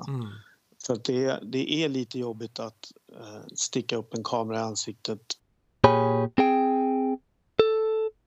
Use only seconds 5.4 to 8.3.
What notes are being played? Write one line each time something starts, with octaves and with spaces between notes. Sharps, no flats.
A#2 G4 G#4 C#5 G#5 B5
C4 G#4 G5
A4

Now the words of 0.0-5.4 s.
Mm. För att det, det är lite jobbigt att eh, sticka upp en kamera i ansiktet